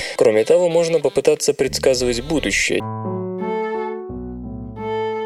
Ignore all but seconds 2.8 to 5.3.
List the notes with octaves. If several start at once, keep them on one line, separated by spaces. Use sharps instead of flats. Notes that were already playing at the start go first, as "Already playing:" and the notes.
Already playing: A2
F#3
A3 A4
F#4
B1
A2
A3 A4